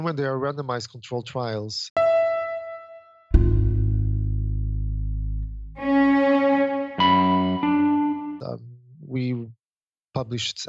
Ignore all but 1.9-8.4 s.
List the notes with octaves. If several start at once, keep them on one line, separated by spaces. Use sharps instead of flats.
E5
G#1 F4
C#4
F#2 B5
D4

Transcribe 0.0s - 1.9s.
when they are randomized controlled trials,